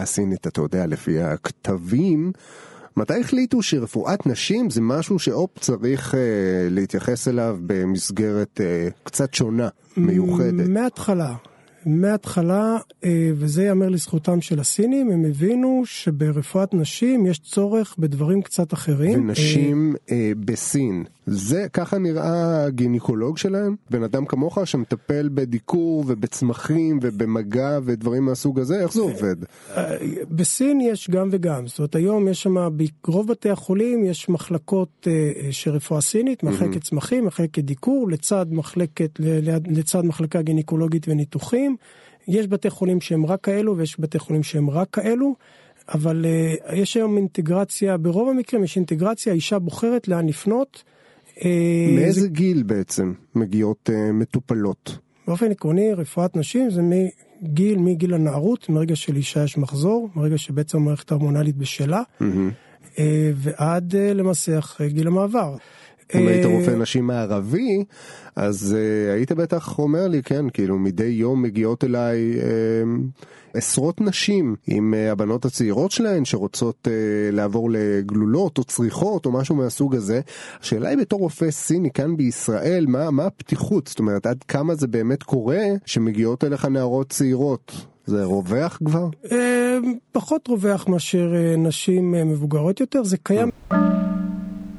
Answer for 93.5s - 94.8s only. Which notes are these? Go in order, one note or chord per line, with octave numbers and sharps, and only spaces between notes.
F#3 G#3 D4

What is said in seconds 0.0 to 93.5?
הסינית, אתה יודע, לפי הכתבים, מתי החליטו שרפואת נשים זה משהו שהופ צריך אה, להתייחס אליו במסגרת אה, קצת שונה, מיוחדת? מההתחלה, מההתחלה, אה, וזה ייאמר לזכותם של הסינים, הם הבינו שברפואת נשים יש צורך בדברים קצת אחרים. ונשים אה, בסין, זה ככה נראה הגינקולוג שלהם? בן אדם כמוך שמטפל בדיקור ובצמחים ובמגע ודברים מהסוג הזה, איך זה עובד? אה, בסין יש גם וגם, זאת אומרת היום יש שם, ברוב בתי החולים יש מחלקות אה, של רפואה סינית, מחלקת צמחים, מחלקת דיקור, לצד מחלקת, לצד מחלקה גינקולוגית וניתוחים. יש בתי חולים שהם רק כאלו ויש בתי חולים שהם רק כאלו. אבל uh, יש היום אינטגרציה, ברוב המקרים יש אינטגרציה, האישה בוחרת לאן לפנות. אה, מאיזה זה, גיל בעצם מגיעות אה, מטופלות? באופן עקרוני רפואת נשים זה מגיל, מגיל הנערות, מרגע שלאישה יש מחזור, מרגע שבעצם המערכת ההורמונלית בשלה, אה, ועד אה, למעשה אחרי גיל המעבר. אם היית אה, רופא נשים מערבי, אז uh, היית בטח אומר לי, כן, כאילו מדי יום מגיעות אליי uh, עשרות נשים עם הבנות הצעירות שלהן שרוצות לעבור לגלולות או צריכות או משהו מהסוג הזה. השאלה היא בתור רופא סיני כאן בישראל, מה, מה הפתיחות? זאת אומרת, עד כמה זה באמת קורה שמגיעות אליך נערות צעירות? זה רווח כבר? אה, פחות רווח מאשר אה, נשים אה, מבוגרות יותר, זה קיים